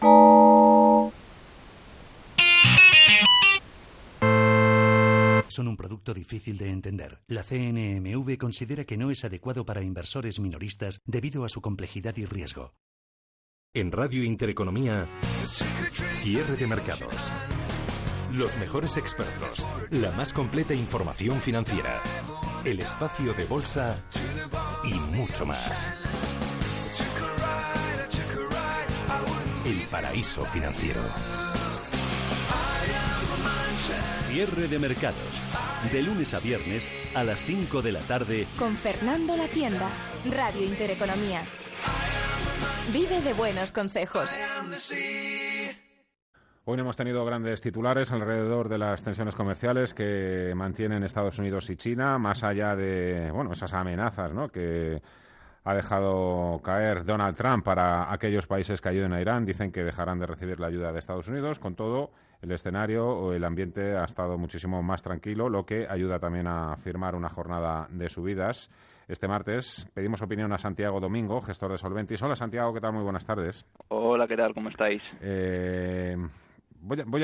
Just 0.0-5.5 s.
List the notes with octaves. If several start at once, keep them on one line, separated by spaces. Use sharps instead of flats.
A3 D#4 B4 D5 G#5 A#5
F4
B1
F#4
D#4
G#3
B5
G4
A2 C5